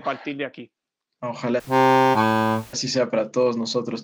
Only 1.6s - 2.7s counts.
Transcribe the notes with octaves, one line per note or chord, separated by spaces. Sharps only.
C3
A2